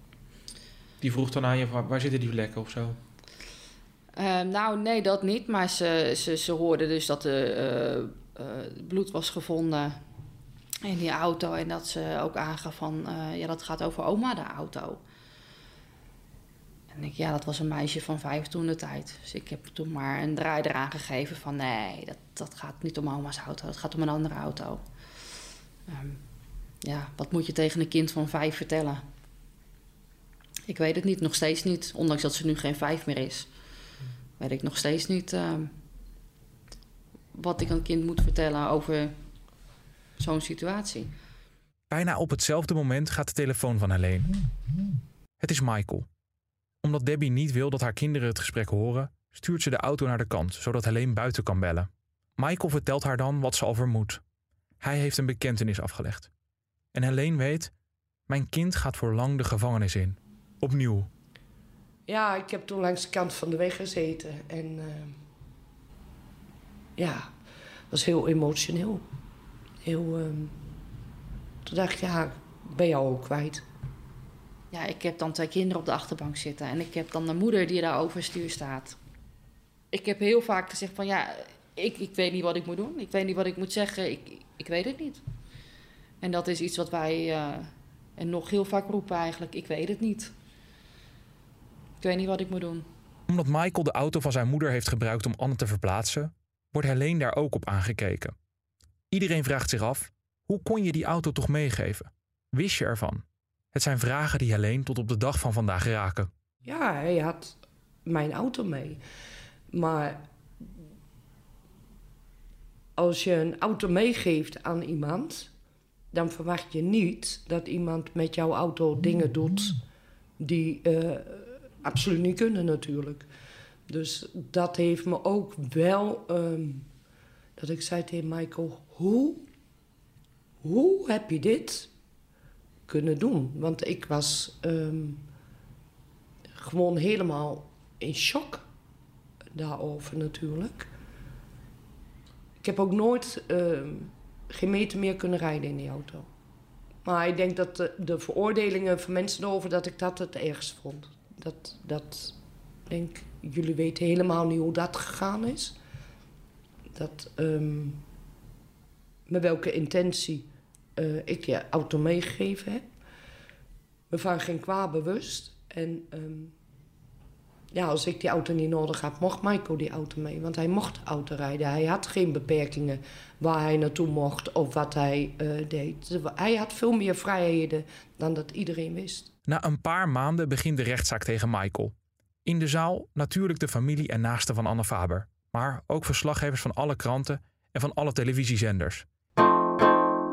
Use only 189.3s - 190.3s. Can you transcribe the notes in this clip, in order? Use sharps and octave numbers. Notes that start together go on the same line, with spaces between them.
F3 A3 C4 D#4
F3 A3 C4 D#4